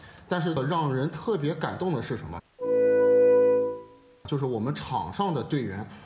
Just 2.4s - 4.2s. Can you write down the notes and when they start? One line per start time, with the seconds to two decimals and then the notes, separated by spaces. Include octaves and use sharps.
2.61 A1 B4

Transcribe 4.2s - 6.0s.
就是我们场上的队员，